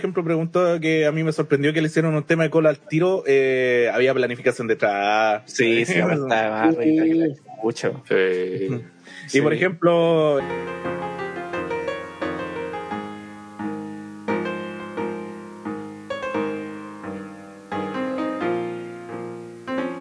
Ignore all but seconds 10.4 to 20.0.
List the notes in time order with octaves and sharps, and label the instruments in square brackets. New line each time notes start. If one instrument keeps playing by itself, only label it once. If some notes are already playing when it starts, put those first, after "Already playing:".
Already playing: [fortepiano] F2 C#3 F3 G#4
A#4
C5
F2 C#3 F3 C5
G#4
G4
F4
F2 C5
D#3
A#4
C#5
F2 D#3 C#5
C5
A#4
G#4
G#2 D#3 G#4
G#2 D#3
G#2 F3 A#4
C5
C5
G#2 F3 A#4
G#2 D#3
C#5
C5
G#2 D#3 A#4
G2 D#3
G2 D#3 G#4
C4
D#4
A#2 F3 F4
A#2 F3
C4
F3 C#4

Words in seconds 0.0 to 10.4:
ejemplo, preguntó que a mí me sorprendió que le hicieron un tema de cola al tiro. eh, había planificación detrás. Sí, sí, más rica que la chucha. Sí. Y por ejemplo,